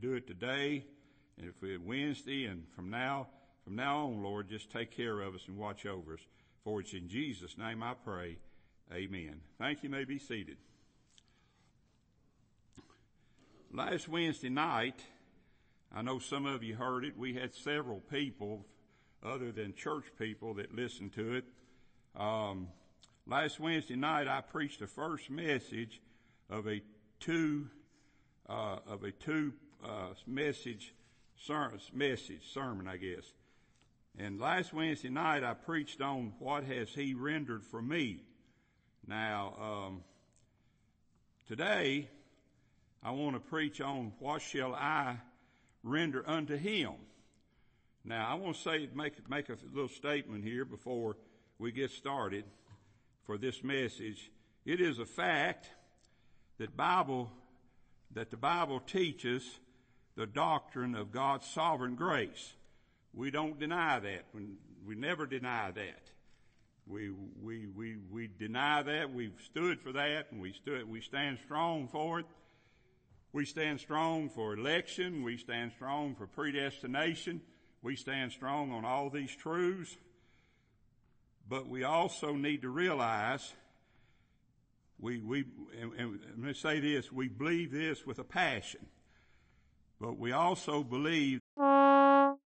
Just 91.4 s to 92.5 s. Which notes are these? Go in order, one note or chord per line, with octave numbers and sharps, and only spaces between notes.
C#4